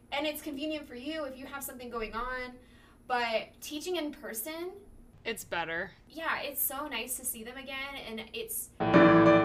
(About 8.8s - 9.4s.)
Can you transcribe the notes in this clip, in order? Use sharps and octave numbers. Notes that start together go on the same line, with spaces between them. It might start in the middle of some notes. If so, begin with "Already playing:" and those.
Already playing: A#1 A2 E3
A#1 A2 E3 D5
D5